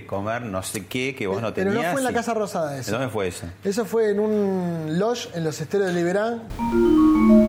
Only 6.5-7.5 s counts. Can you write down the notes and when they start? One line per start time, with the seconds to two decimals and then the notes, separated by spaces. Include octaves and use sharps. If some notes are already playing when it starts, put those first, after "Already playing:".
6.59 A#3
6.72 F4
6.85 D#4
6.97 C#6
7.15 A3
7.29 D#5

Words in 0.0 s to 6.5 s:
comer no sé qué que vos no Pero tenías? no fue en la Casa Rosada eso. ¿En ¿Dónde fue eso? Eso fue en un lodge en los esteros de Liberán.